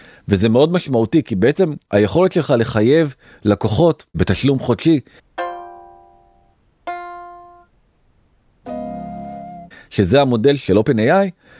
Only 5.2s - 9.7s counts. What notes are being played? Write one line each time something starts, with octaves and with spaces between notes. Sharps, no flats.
G3 F4 C5 G5
F4
C#2 F3 B3 D#5 F5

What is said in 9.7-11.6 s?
שזה המודל של OpenAI